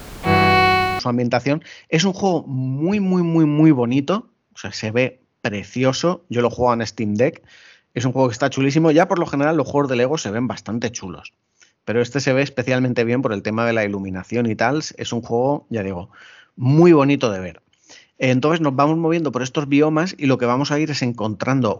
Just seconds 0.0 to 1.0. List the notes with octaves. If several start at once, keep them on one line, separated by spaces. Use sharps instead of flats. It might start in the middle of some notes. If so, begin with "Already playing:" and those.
G2 E3 F#4